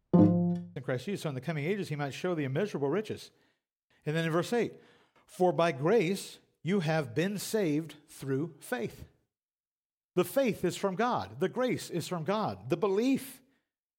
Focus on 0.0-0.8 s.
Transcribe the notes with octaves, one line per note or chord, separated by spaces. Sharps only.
F3
G#2
F3